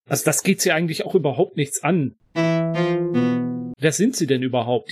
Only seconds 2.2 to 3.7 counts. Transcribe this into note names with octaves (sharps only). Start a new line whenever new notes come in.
E3 E4
F3 F4
B2 B3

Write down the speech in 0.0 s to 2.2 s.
Also das geht sie eigentlich auch überhaupt nichts an.